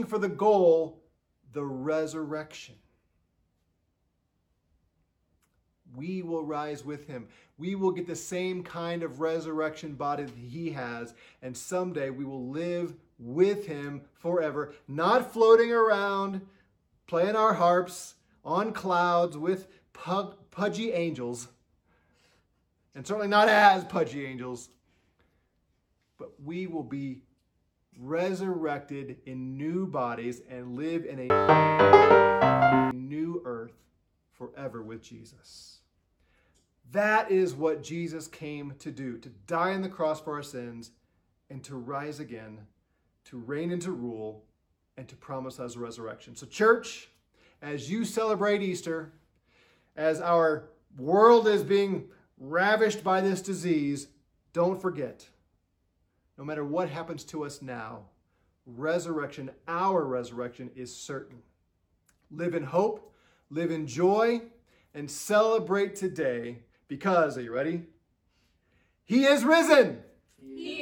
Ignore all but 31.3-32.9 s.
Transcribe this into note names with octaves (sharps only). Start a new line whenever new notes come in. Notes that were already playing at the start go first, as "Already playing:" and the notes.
Already playing: G2 A4
D#3
G2 B4
G#4
A4
G3 A#4
C2 E5
F5
C3